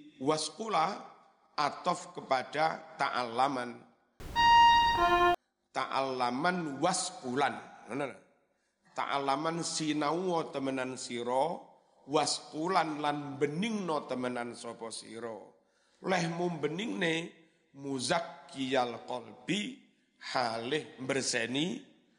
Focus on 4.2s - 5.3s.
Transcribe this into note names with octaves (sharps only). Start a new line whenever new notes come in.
A#5
F4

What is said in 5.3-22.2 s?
ta'alaman waskulan ta'alaman sinau temenan siro waskulan lan bening no temenan sopo siro leh mumbening ne muzakkiyal qalbi halih berseni